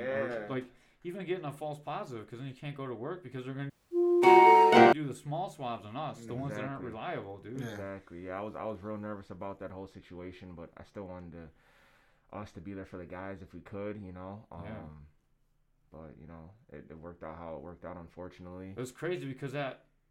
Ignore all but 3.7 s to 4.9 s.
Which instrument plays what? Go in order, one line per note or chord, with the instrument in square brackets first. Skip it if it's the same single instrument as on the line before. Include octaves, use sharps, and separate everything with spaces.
[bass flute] F4
[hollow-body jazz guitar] G#3 F#4 [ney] A#5
[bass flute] A4
[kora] A#2 C5 F#5 [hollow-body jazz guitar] A#3 G4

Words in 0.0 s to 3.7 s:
or, Yeah. like even getting a false positive because then you can't go to work because they're gonna